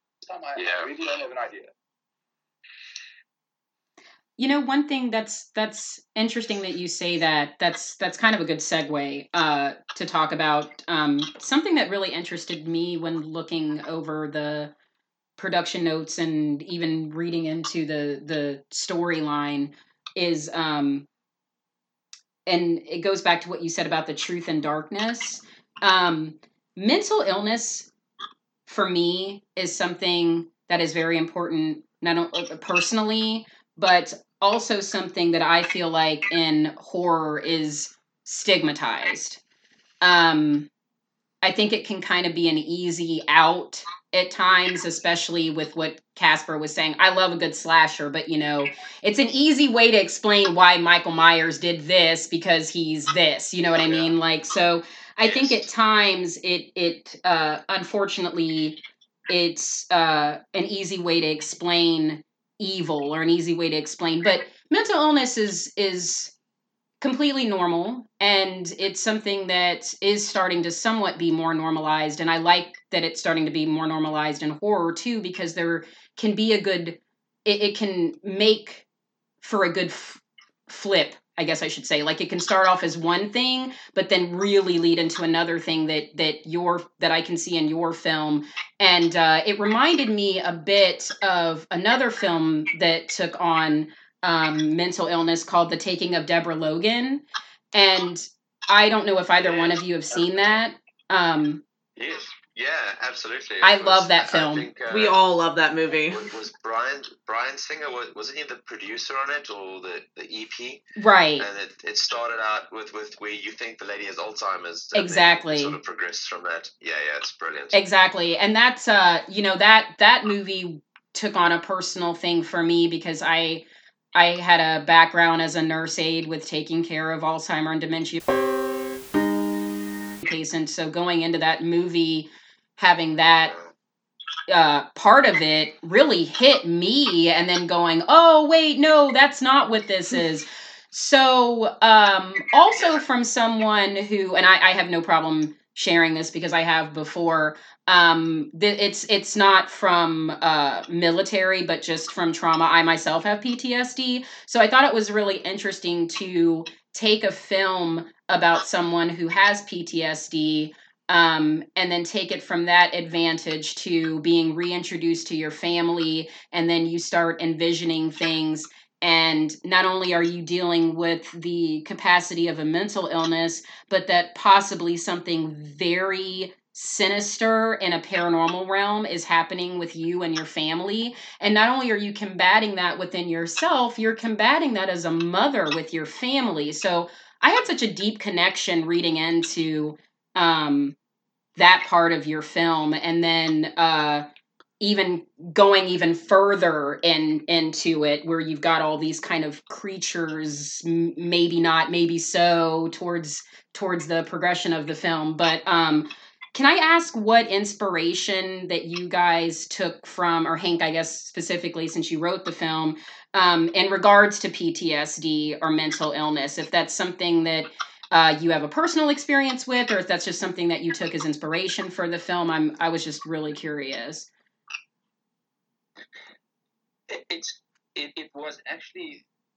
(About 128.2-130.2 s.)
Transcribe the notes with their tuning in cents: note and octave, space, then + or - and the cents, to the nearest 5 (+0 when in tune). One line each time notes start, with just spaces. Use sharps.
C4 +0 G4 +0 C#5 -40
G#3 -40 D#4 -20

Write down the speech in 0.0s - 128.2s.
time I, Yeah. Really don't have an idea. You know, one thing that's that's interesting that you say that. That's that's kind of a good segue uh, to talk about um, something that really interested me when looking over the production notes and even reading into the the storyline is um and it goes back to what you said about the truth and darkness. Um mental illness for me is something that is very important not only personally but also something that i feel like in horror is stigmatized. Um i think it can kind of be an easy out at times especially with what casper was saying i love a good slasher but you know it's an easy way to explain why michael myers did this because he's this you know what i mean? Like so i think at times it it uh unfortunately it's uh an easy way to explain evil or an easy way to explain but mental illness is is completely normal and it's something that is starting to somewhat be more normalized and i like that it's starting to be more normalized in horror too because there can be a good it, it can make for a good f- flip i guess i should say like it can start off as one thing but then really lead into another thing that that your that i can see in your film and uh, it reminded me a bit of another film that took on um, mental illness called The Taking of Deborah Logan. And I don't know if either one of you have seen that. Um, Yes. Yeah, absolutely. I It love that film. think, uh, We all love that movie. Was, was Bryan Bryan Singer was wasn't he the producer on it or the, the EP? right. And it, it started out with, with where you think the lady has Alzheimer's. Exactly. Sort of progressed from that. Yeah, yeah, it's brilliant. Exactly. And that's uh you know that that movie took on a personal thing for me because I I had a background as a nurse aide with taking care of Alzheimer and dementia